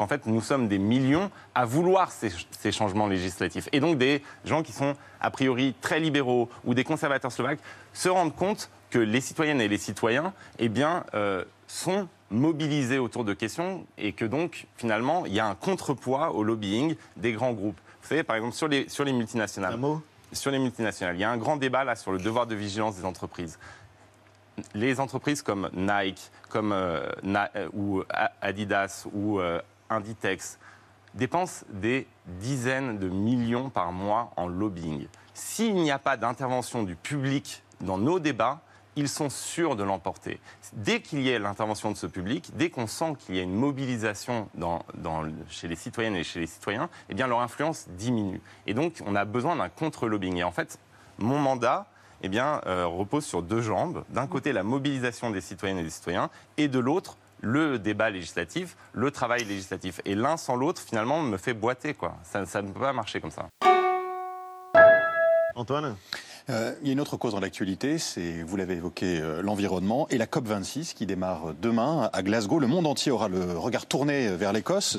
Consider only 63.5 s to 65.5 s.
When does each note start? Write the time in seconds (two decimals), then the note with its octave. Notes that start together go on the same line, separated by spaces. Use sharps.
63.62 F#4 A4 D6
64.75 E5 E6 G#6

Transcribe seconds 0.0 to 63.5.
qu'en fait, nous sommes des millions à vouloir ces, ces changements législatifs. Et donc, des gens qui sont a priori très libéraux ou des conservateurs slovaques se rendent compte que les citoyennes et les citoyens, eh bien, euh, sont mobilisés autour de questions et que donc, finalement, il y a un contrepoids au lobbying des grands groupes. Vous savez, par exemple, sur les, sur les multinationales. Un mot? Sur les multinationales, il y a un grand débat là sur le devoir de vigilance des entreprises. Les entreprises comme Nike, comme euh, Na- euh, ou Adidas ou euh, Inditex dépensent des dizaines de millions par mois en lobbying. S'il n'y a pas d'intervention du public dans nos débats, ils sont sûrs de l'emporter. Dès qu'il y ait l'intervention de ce public, dès qu'on sent qu'il y a une mobilisation chez les citoyennes et chez les citoyens, eh bien leur influence diminue. Et donc on a besoin d'un contre-lobbying. Et en fait, mon mandat eh bien, euh, repose sur deux jambes. D'un côté, la mobilisation des citoyennes et des citoyens, et de l'autre, le débat législatif, le travail législatif. Et l'un sans l'autre, finalement, me fait boiter. Quoi. Ça ne peut pas marcher comme ça.